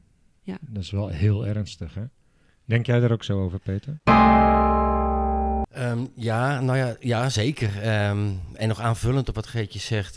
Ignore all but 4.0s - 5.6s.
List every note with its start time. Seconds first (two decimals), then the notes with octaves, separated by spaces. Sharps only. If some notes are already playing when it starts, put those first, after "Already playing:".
4.07 C2 A3 D#5 G#5 C6 D6